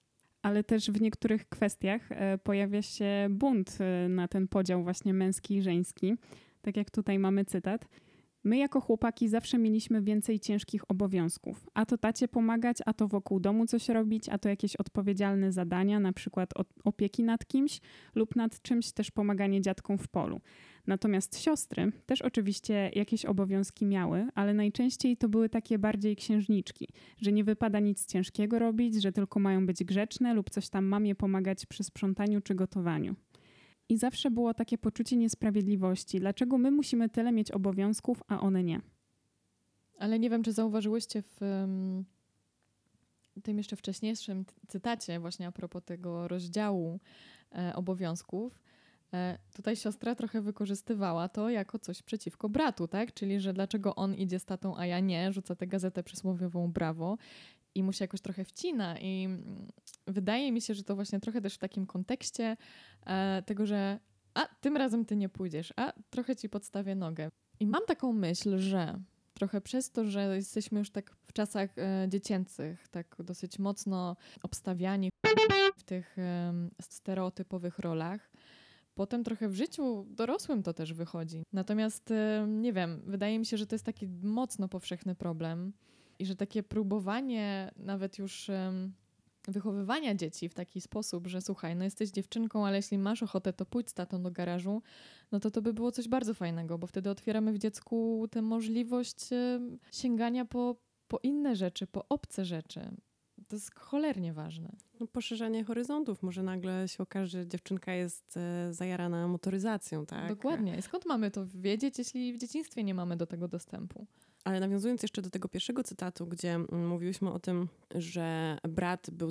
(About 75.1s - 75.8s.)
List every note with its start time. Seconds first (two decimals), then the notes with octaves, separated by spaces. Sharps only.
75.25 A4
75.37 A4
75.50 G4